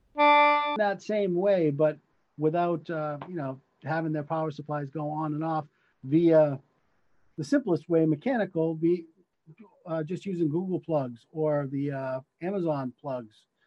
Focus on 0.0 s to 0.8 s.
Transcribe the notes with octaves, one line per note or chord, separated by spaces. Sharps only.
D4